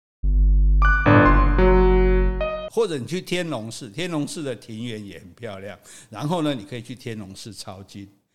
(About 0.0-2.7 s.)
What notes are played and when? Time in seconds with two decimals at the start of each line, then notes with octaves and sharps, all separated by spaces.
0.23 G1
0.82 D6 F#6
1.06 G1 A2 D4
1.26 F#1 C6
1.58 F#3
2.41 D#5